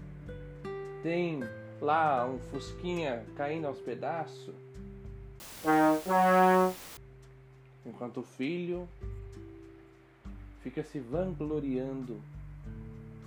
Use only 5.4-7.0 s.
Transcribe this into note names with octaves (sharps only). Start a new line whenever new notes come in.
D#3
F#3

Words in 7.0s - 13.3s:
enquanto o filho fica se vangloriando